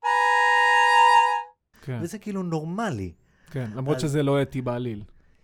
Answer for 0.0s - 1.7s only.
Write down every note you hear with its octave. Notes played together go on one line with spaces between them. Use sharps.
B4 G#5 A#5